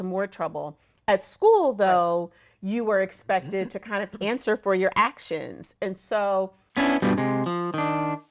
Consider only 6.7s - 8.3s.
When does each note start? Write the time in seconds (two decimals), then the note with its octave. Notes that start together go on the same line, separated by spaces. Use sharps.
6.77 B3 C#4 D4 E4
7.02 G2 B2 F3 G3 B3
7.18 C3 G#3
7.46 F3
7.74 D#3 D4